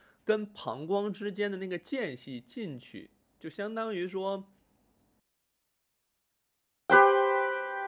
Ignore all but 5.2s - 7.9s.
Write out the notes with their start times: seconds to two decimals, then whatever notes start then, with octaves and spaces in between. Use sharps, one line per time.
6.90 G4 B4 C5 G5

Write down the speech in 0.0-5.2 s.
跟膀胱之间的那个间隙进去，就相当于说，